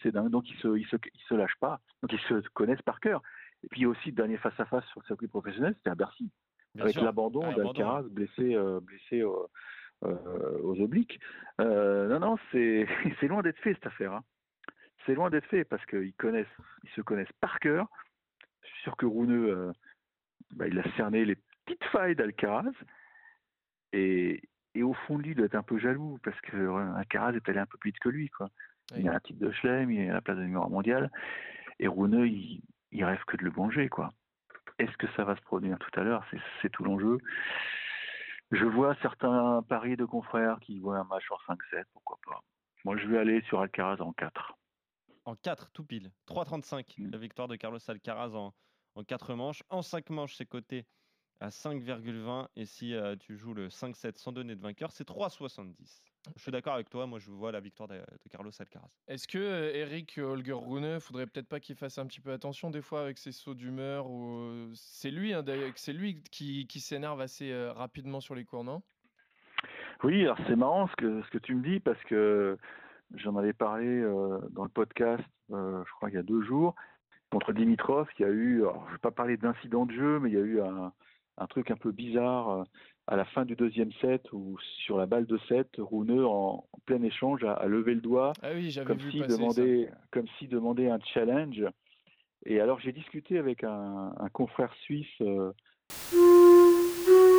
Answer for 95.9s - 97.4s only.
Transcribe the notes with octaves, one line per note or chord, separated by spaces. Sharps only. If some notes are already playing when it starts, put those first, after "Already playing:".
F4
F#4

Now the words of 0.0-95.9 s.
C'est dingue. Donc ils se, ils se, ils se lâchent pas. Donc ils se connaissent par cœur. Et puis aussi dernier face à face sur le circuit professionnel, c'était à Bercy, avec l'abandon ah, d'Alcaraz blessé, euh, blessé euh, aux obliques. non, non, c'est c'est loin d'être fait cette affaire. Hein. C'est loin d'être fait parce qu'ils connaissent, ils se connaissent par cœur. Je suis sûr que Rouneux, bah, il a cerné les petites failles d'Alcaraz et, et au fond de lui, il doit être un peu jaloux parce que euh, Caraz est allé un peu plus vite que lui. Quoi. Il a un titre de Schlem, il a la place de numéro mondial. Et Rouneux, il, il, rêve que de le manger. Quoi. Est-ce que ça va se produire tout à l'heure? C'est, tout l'enjeu. Je vois certains paris de confrères qui voient un match en 5-7, pourquoi pas. Moi, je vais aller sur Alcaraz en 4. En 4, tout pile. 3,35 Mm. la victoire de Carlos Alcaraz en, en 4 manches. En 5 manches, c'est coté à 5,20. Et si euh, tu joues le 5-7 sans donner de vainqueur, c'est 3,70. Je suis d'accord avec toi. Moi, je vois la victoire de, de Carlos Alcaraz. Est-ce que euh, Eric Holger Rune, faudrait peut-être pas qu'il fasse un petit peu attention des fois avec ses sauts d'humeur ou euh, c'est lui hein, d'ailleurs, c'est lui qui, qui s'énerve assez euh, rapidement sur les cours, non? Oui, alors c'est marrant ce que, ce que tu me dis parce que j'en avais parlé euh, dans le podcast, euh, je crois il y a deux jours, contre Dimitrov. Il y a eu, alors, je ne vais pas parler d'incident de jeu, mais il y a eu un, un truc un peu bizarre euh, à la fin du deuxième set où sur la balle de 7, Rune en, en plein échange a, a levé le doigt Ah oui, comme s'il demandait, demandait un challenge. Et alors j'ai discuté avec un, un confrère suisse euh,